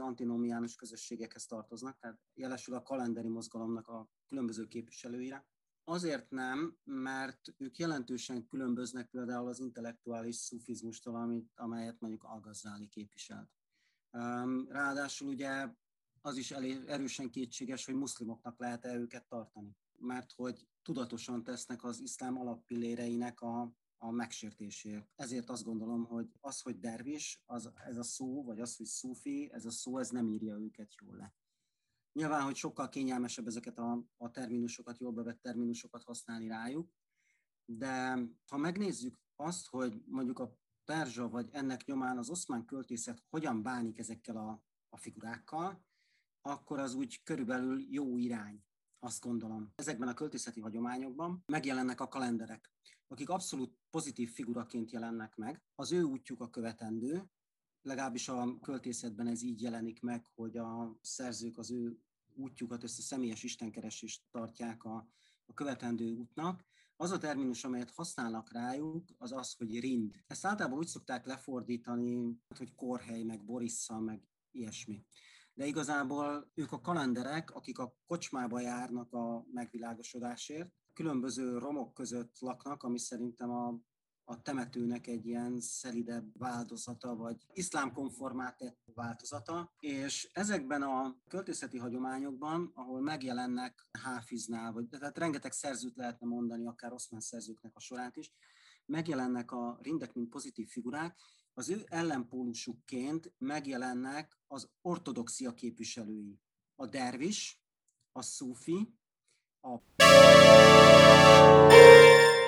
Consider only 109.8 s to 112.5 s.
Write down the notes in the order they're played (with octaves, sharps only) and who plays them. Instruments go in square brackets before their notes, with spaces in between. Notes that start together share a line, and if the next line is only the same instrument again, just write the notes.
[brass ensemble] F2 A2 D3 [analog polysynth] C#5 D5 E5
[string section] A#4 C5 [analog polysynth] A6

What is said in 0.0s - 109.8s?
antinomiánus közösségekhez tartoznak, tehát jelesül a kalenderi mozgalomnak a különböző képviselőire. Azért nem, mert ők jelentősen különböznek például az intellektuális szufizmustól, amit, amelyet mondjuk Al-Ghazali képviselt. Ráadásul ugye az is elég erősen kétséges, hogy muszlimoknak lehet-e őket tartani mert hogy tudatosan tesznek az iszlám alappilléreinek a, a megsértésért. Ezért azt gondolom, hogy az, hogy dervis, az, ez a szó, vagy az, hogy szufi, ez a szó, ez nem írja őket jól le. Nyilván, hogy sokkal kényelmesebb ezeket a, a terminusokat, jól bevett terminusokat használni rájuk, de ha megnézzük azt, hogy mondjuk a perzsa, vagy ennek nyomán az oszmán költészet hogyan bánik ezekkel a, a figurákkal, akkor az úgy körülbelül jó irány, azt gondolom. Ezekben a költészeti hagyományokban megjelennek a kalenderek, akik abszolút pozitív figuraként jelennek meg. Az ő útjuk a követendő, legalábbis a költészetben ez így jelenik meg, hogy a szerzők az ő útjukat, ezt a személyes istenkeresést tartják a, a követendő útnak. Az a terminus, amelyet használnak rájuk, az az, hogy rind. Ezt általában úgy szokták lefordítani, hogy korhely, meg borissa, meg ilyesmi. De igazából ők a kalenderek, akik a kocsmába járnak a megvilágosodásért, különböző romok között laknak, ami szerintem a a temetőnek egy ilyen szelidebb változata, vagy iszlámkonformát változata, és ezekben a költészeti hagyományokban, ahol megjelennek Háfiznál, vagy tehát rengeteg szerzőt lehetne mondani, akár oszmán szerzőknek a sorát is, megjelennek a rindek, mint pozitív figurák, az ő ellenpólusukként megjelennek az ortodoxia képviselői. A dervis, a szufi, a